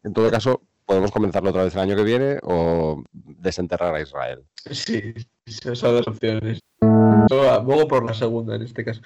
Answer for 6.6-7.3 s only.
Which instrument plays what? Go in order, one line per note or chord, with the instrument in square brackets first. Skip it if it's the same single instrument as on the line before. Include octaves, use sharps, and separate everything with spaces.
[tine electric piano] A2 A3 [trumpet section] E4 A4 D#5 F#5
[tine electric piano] G#3